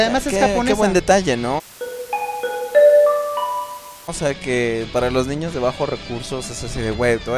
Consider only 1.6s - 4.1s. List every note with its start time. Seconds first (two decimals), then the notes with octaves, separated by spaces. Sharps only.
1.81 B4
2.13 G#5
2.43 B4
2.75 D5
3.06 D6
3.37 B5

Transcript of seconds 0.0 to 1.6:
Y además qué, es japonesa. Qué buen detalle, ¿no?